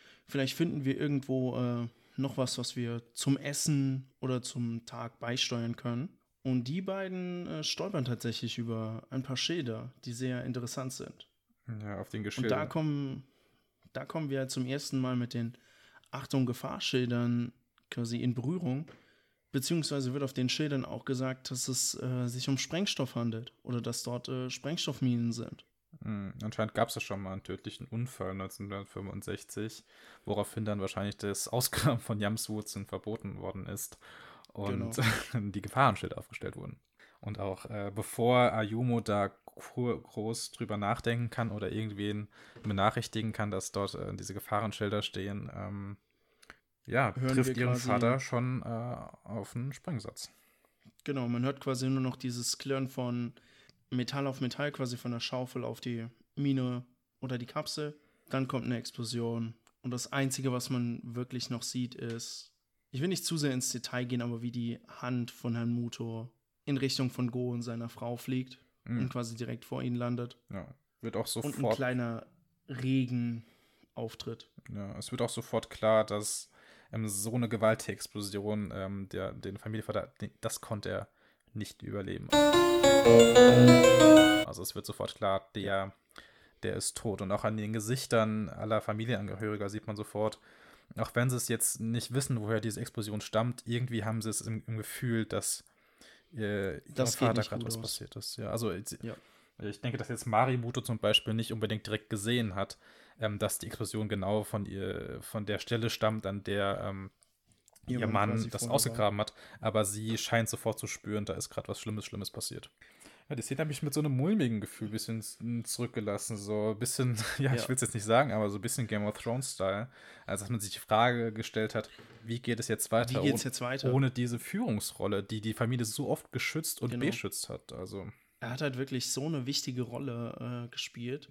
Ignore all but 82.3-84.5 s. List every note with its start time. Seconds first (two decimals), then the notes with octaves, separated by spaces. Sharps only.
82.33 D4
82.53 F4
82.84 C#4
83.05 A#2
83.20 F5
83.36 B3
83.48 B1
83.68 E4
83.84 C5
84.00 D#4
84.17 F#5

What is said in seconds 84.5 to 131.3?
Also es wird sofort klar, der, der ist tot. Und auch an den Gesichtern aller Familienangehöriger sieht man sofort, auch wenn sie es jetzt nicht wissen, woher diese Explosion stammt, irgendwie haben sie es im, im Gefühl, dass äh, das Vater gerade was passiert ist. Ja, also ja. ich denke, dass jetzt Marimuto zum Beispiel nicht unbedingt direkt gesehen hat, ähm, dass die Explosion genau von ihr, von der Stelle stammt, an der ähm, ihr, ihr Mann das ausgegraben war. hat, aber sie scheint sofort zu spüren, da ist gerade was Schlimmes, Schlimmes passiert. Ja, die Szene hat mich mit so einem mulmigen Gefühl ein bisschen zurückgelassen. So ein bisschen, ja, ja. ich will es jetzt nicht sagen, aber so ein bisschen Game of Thrones-Style. Als dass man sich die Frage gestellt hat, wie geht es jetzt weiter? Wie geht es jetzt weiter? Ohne diese Führungsrolle, die die Familie so oft geschützt und genau. beschützt hat. Also. Er hat halt wirklich so eine wichtige Rolle äh, gespielt.